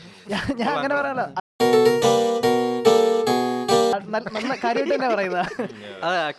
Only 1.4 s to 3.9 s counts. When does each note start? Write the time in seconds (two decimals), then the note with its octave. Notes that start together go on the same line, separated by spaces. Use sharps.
1.60 B2 A#4
1.73 A4
1.86 A#4
2.02 G3 A#3 D4 B4
2.43 B2 A#4
2.85 G3 A#3 D4 A4
3.27 B2 G#4
3.69 G3 A#3 D4 G4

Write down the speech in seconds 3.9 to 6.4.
നല്ല- കാര്യമായിട്ട് തന്നെ പറയുന്നത്.